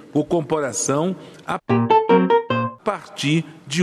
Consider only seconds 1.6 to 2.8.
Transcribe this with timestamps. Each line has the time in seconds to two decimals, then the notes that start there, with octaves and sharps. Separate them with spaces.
1.69 A#2 G4
1.90 A4
2.09 F#3 C4 A#4
2.30 A#4
2.50 A#2 C5